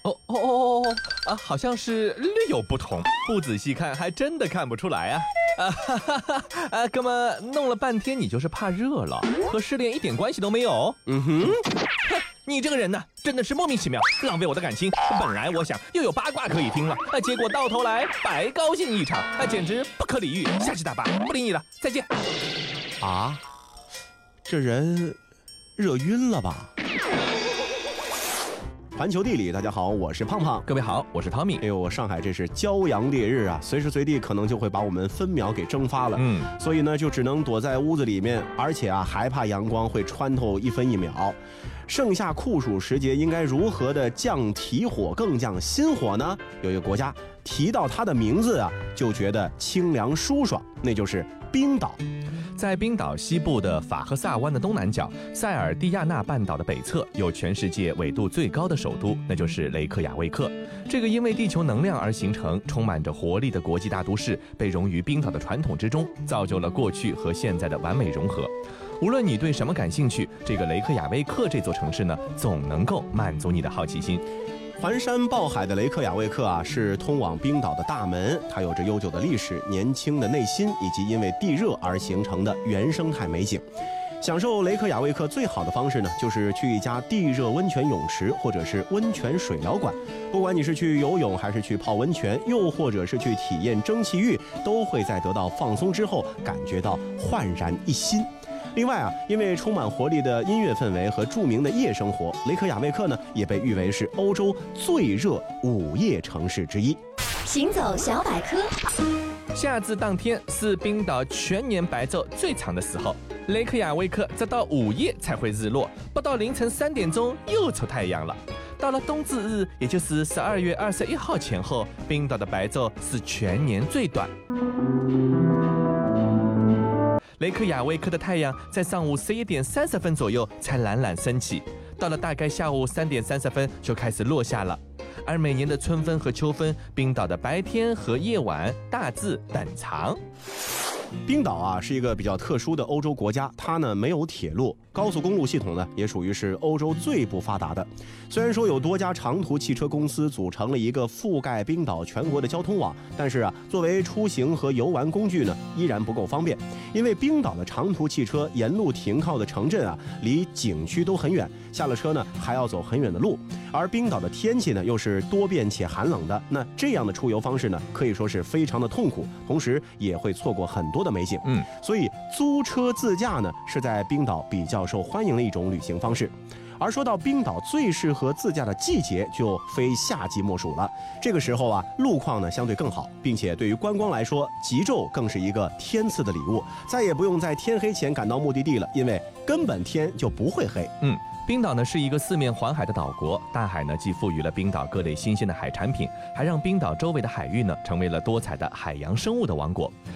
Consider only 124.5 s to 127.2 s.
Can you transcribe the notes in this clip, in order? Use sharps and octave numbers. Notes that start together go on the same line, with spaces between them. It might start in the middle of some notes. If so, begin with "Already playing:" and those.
Already playing: B3
B3
C3
C3
C3
E3
B3
B3
E4
A2
A2
A2
A3
A3
D4